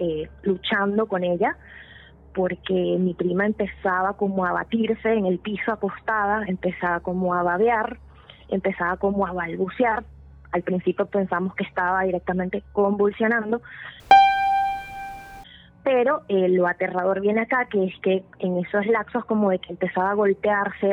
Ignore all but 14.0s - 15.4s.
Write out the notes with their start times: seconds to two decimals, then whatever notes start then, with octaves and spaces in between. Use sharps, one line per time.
14.11 G5